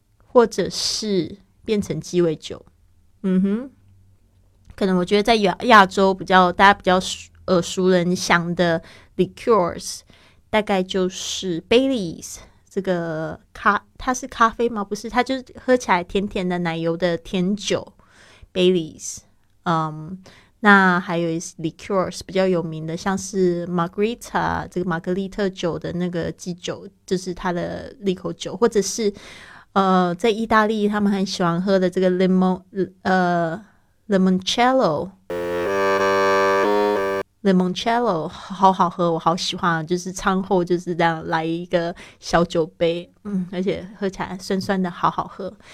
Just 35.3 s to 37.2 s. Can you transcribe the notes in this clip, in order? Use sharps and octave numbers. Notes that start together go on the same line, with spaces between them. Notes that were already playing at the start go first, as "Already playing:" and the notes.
Already playing: F2
G2
G2
G#2
G2